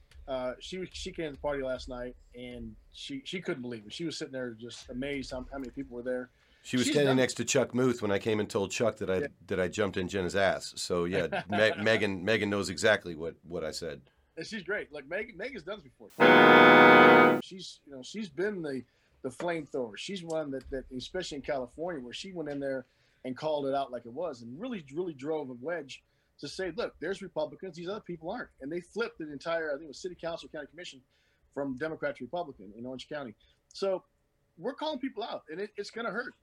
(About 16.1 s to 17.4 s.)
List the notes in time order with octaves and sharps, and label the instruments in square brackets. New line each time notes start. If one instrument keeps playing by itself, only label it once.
[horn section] A#2 D#3 F#3 G#3 B3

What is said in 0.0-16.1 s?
Uh, she was she came to the party last night and she she couldn't believe it. She was sitting there just amazed how, how many people were there. She was She's standing done- next to Chuck Muth when I came and told Chuck that I Yeah. that I jumped in Jenna's ass. So yeah, Me- Megan Megan knows exactly what what I said. and she's great. Like Megan, Megan's done this before.